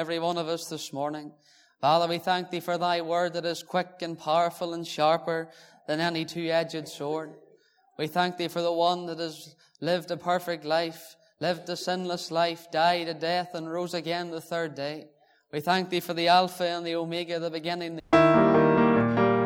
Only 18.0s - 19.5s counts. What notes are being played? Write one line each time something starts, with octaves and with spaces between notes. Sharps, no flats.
D#3 E4
G3 A#3
D#3
G3 A#3
A#2
G3 A#3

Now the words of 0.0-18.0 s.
every one of us this morning. Father, we thank thee for thy word that is quick and powerful and sharper than any two-edged sword. We thank thee for the one that has lived a perfect life, lived a sinless life, died a death and rose again the third day. We thank thee for the Alpha and the Omega, the beginning